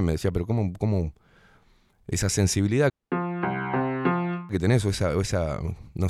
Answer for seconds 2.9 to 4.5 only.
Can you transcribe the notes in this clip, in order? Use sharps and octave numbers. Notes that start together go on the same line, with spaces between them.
F3
C2
C3
F3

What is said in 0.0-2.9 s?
me decía, pero ¿cómo, cómo esa sensibilidad